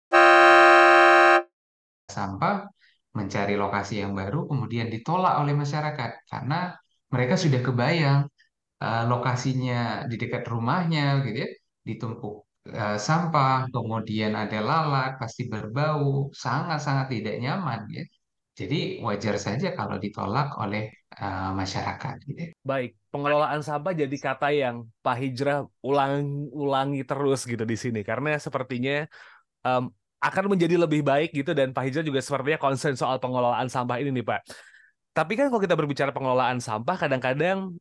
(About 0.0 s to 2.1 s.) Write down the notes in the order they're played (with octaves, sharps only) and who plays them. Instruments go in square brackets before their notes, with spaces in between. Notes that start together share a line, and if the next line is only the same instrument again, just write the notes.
[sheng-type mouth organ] F4 C#5 D#5 G5 E6